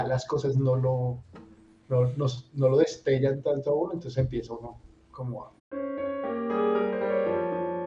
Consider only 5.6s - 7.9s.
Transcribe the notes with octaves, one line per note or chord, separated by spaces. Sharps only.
C#4 C5
C#4 C#5
A#3 G4
G3 G#4
G3 A#4
C5
G3
C#5
F3
F3